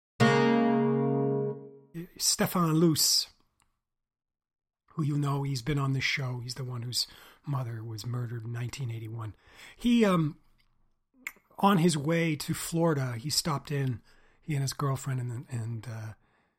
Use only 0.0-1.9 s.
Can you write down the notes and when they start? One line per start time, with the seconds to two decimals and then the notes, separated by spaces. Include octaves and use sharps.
0.20 C#3 G#3 A#3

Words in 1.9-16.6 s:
Stefan Luce, who you know, he's been on this show. He's the one whose mother was murdered in 1981. He, um, on his way to Florida, he stopped in he and his girlfriend and and uh,